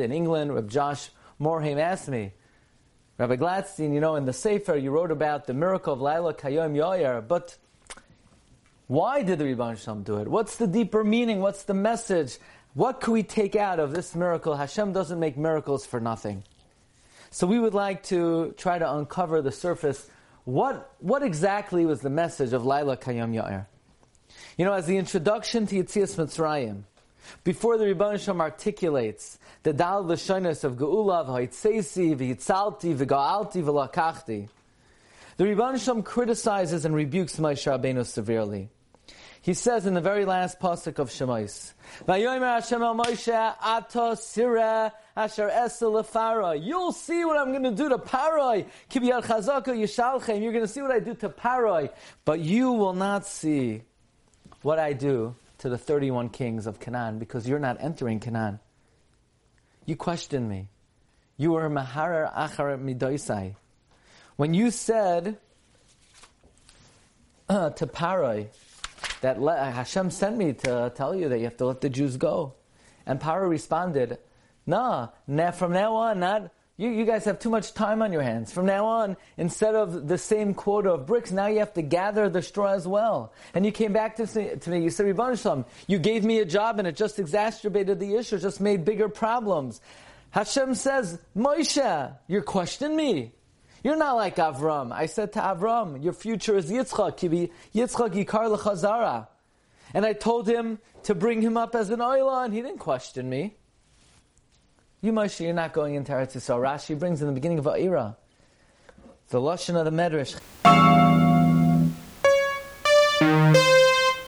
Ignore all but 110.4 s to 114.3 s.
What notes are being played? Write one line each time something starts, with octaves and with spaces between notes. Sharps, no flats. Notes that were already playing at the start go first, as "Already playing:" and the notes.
E2 G2 F5 C#6 E6
C#5
D5
D#3
C5